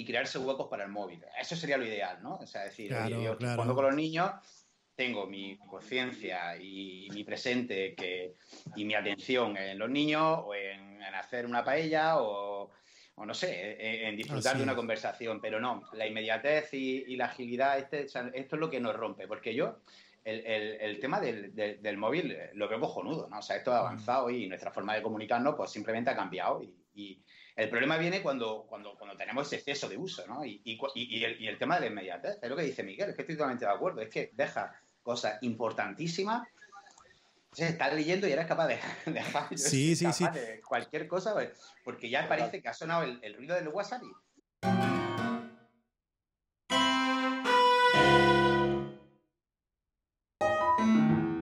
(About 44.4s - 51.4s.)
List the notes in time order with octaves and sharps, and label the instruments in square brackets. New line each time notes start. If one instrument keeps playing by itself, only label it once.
[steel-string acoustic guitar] A#2 F#3 E4 [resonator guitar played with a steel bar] G4 G5
[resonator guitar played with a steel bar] C3 F3 F#4
[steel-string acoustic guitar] A2 D#4
[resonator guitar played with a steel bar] B2 [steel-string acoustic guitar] A3 A#3 F#4
[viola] C4 [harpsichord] E5 B5
[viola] B4
[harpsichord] C#2 G#2
[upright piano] D#5
B5
A3
D#3
E2